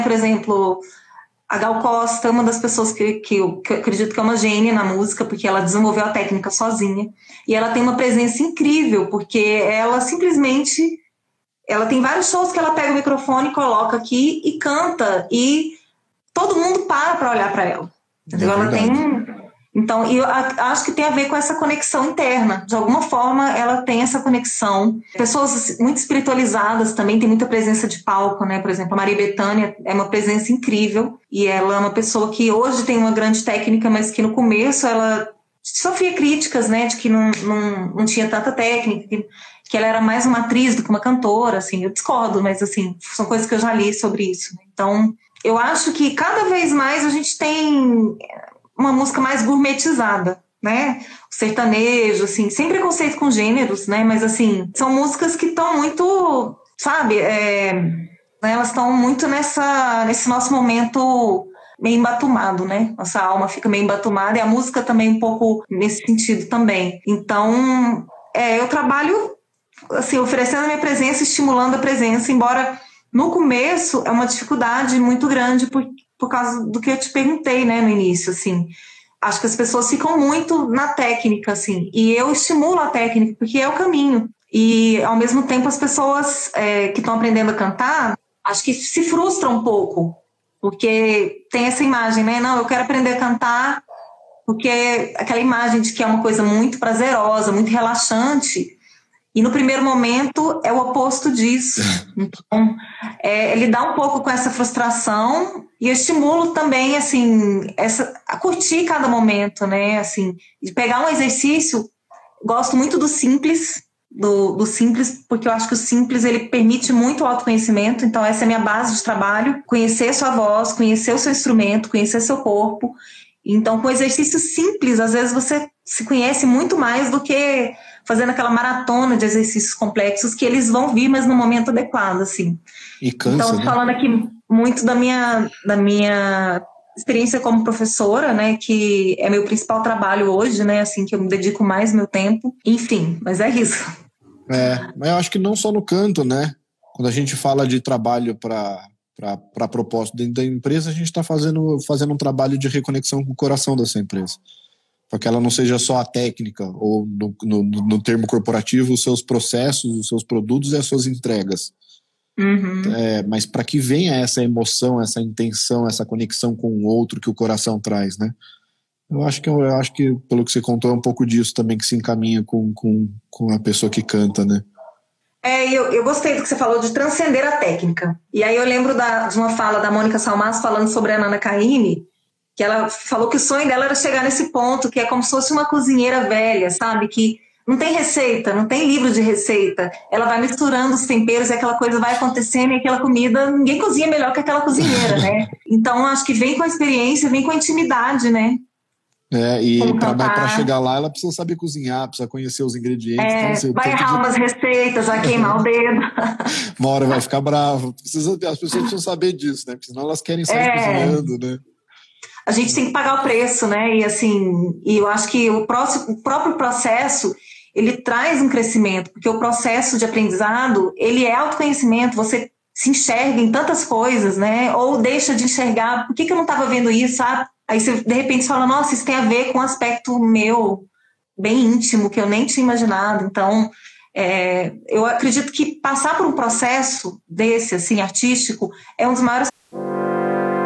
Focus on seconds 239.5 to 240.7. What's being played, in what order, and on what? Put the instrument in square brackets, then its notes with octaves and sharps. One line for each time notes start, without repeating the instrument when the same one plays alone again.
[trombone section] D3 G3 B3 F4 C5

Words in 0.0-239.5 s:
Por exemplo, a Gal Costa é uma das pessoas que, que, eu, que eu acredito que é uma gênia na música, porque ela desenvolveu a técnica sozinha. E ela tem uma presença incrível, porque ela simplesmente. Ela tem vários shows que ela pega o microfone, coloca aqui e canta. E todo mundo para para olhar para ela. Entendeu? É ela tem então, eu acho que tem a ver com essa conexão interna. De alguma forma, ela tem essa conexão. Pessoas muito espiritualizadas também tem muita presença de palco, né? Por exemplo, a Maria Bethânia é uma presença incrível e ela é uma pessoa que hoje tem uma grande técnica, mas que no começo ela sofria críticas, né? De que não, não, não tinha tanta técnica, que, que ela era mais uma atriz do que uma cantora, assim. Eu discordo, mas, assim, são coisas que eu já li sobre isso. Né? Então, eu acho que cada vez mais a gente tem uma música mais gourmetizada, né? O sertanejo, assim, sem preconceito com gêneros, né? Mas, assim, são músicas que estão muito, sabe? É, né? Elas estão muito nessa, nesse nosso momento meio embatumado, né? Nossa alma fica meio embatumada e a música também um pouco nesse sentido também. Então, é, eu trabalho, assim, oferecendo a minha presença, estimulando a presença, embora no começo é uma dificuldade muito grande, porque por causa do que eu te perguntei, né, no início, assim. Acho que as pessoas ficam muito na técnica, assim, e eu estimulo a técnica, porque é o caminho. E, ao mesmo tempo, as pessoas é, que estão aprendendo a cantar, acho que se frustram um pouco, porque tem essa imagem, né? Não, eu quero aprender a cantar, porque aquela imagem de que é uma coisa muito prazerosa, muito relaxante, e no primeiro momento é o oposto disso. Então, é, ele dá um pouco com essa frustração e eu estimulo também, assim, essa, a curtir cada momento, né? Assim, de pegar um exercício. Gosto muito do simples, do, do, simples, porque eu acho que o simples ele permite muito autoconhecimento. Então, essa é a minha base de trabalho: conhecer sua voz, conhecer o seu instrumento, conhecer seu corpo. Então, com exercícios simples, às vezes você se conhece muito mais do que fazendo aquela maratona de exercícios complexos que eles vão vir, mas no momento adequado, assim. E cansa, então, né? falando aqui muito da minha, da minha experiência como professora, né, que é meu principal trabalho hoje, né, assim, que eu me dedico mais meu tempo. Enfim, mas é isso. É, mas eu acho que não só no canto, né? Quando a gente fala de trabalho para para propósito dentro da empresa, a gente está fazendo, fazendo um trabalho de reconexão com o coração dessa empresa para que ela não seja só a técnica, ou no, no, no, termo corporativo, os seus processos, os seus produtos e as suas entregas. Uhum. É, mas para que venha essa emoção, essa intenção, essa conexão com o outro que o coração traz, né? Eu acho que, eu acho que pelo que você contou, é um pouco disso também que se encaminha com, com, com a pessoa que canta, né? É, eu, eu gostei do que você falou de transcender a técnica. E aí eu lembro da, de uma fala da Mônica Salmas falando sobre a Nana Caymmi, que ela falou que o sonho dela era chegar nesse ponto, que é como se fosse uma cozinheira velha, sabe? Que não tem receita, não tem livro de receita. Ela vai misturando os temperos e aquela coisa vai acontecendo e aquela comida, ninguém cozinha melhor que aquela cozinheira, né? Então acho que vem com a experiência, vem com a intimidade, né? É, e para chegar lá, ela precisa saber cozinhar, precisa conhecer os ingredientes. É, vai errar de... umas receitas, vai queimar o dedo. Uma hora vai ficar bravo. Precisa, as pessoas precisam saber disso, né? Porque senão elas querem sair é. cozinhando, né? A gente tem que pagar o preço, né? E assim, e eu acho que o, próximo, o próprio processo ele traz um crescimento, porque o processo de aprendizado ele é autoconhecimento. Você se enxerga em tantas coisas, né? Ou deixa de enxergar. Por que, que eu não estava vendo isso? Ah, aí você de repente fala, nossa, isso tem a ver com um aspecto meu bem íntimo que eu nem tinha imaginado. Então é, eu acredito que passar por um processo desse, assim, artístico, é um dos maiores